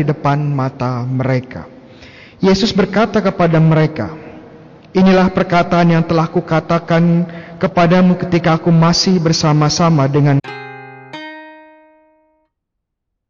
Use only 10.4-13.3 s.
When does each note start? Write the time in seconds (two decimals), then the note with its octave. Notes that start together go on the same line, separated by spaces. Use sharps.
10.44 C3 G#4
11.13 D#4